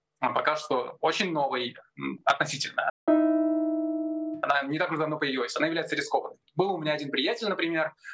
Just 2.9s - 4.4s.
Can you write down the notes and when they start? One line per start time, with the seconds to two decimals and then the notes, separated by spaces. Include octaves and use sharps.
3.08 D#4 E4 E5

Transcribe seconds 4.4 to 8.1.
Она не так уж давно появилась, она является рискованной. Был у меня один приятель, например,